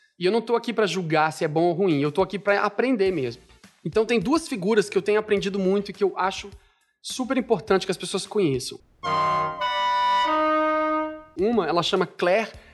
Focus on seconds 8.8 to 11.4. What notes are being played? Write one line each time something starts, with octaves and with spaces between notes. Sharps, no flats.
F#2 D#3 F5 C6
D5 F#5 B5
D#4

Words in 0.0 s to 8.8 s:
E eu não tô aqui para julgar se é bom ou ruim, eu tô aqui para aprender mesmo. Então tem duas figuras que eu tenho aprendido muito e que eu acho super importante que as pessoas conheçam.